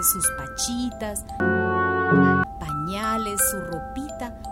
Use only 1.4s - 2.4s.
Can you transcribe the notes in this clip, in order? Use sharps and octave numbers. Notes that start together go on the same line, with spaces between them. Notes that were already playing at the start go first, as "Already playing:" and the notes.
Already playing: F#2 F3 A3 F4 F#4
F#2 C#3 F#3